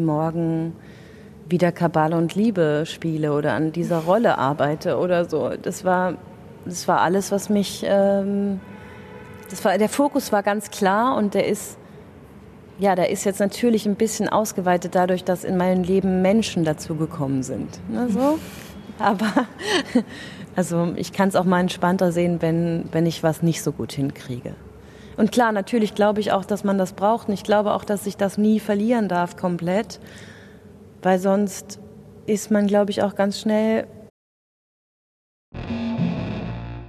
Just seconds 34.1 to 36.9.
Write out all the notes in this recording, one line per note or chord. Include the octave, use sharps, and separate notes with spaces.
D#1
F#2 A#3
C3 F3 A3 B3
A#1 G#2 F3
A#1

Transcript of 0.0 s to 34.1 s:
morgen wieder Kabale und Liebe spiele oder an dieser Rolle arbeite oder so. Das war, das war alles, was mich, ähm, das war, der Fokus war ganz klar und der ist, ja, der ist jetzt natürlich ein bisschen ausgeweitet dadurch, dass in meinem Leben Menschen dazugekommen sind. Ne, so. Aber also ich kann es auch mal entspannter sehen, wenn, wenn ich was nicht so gut hinkriege. Und klar, natürlich glaube ich auch, dass man das braucht. Und ich glaube auch, dass ich das nie verlieren darf komplett, weil sonst ist man, glaube ich, auch ganz schnell